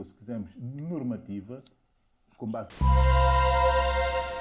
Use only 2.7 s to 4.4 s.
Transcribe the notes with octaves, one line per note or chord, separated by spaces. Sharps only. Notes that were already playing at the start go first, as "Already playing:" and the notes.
C2 C5 F5 A#5 B5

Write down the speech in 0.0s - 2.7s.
se quisermos, normativa, com base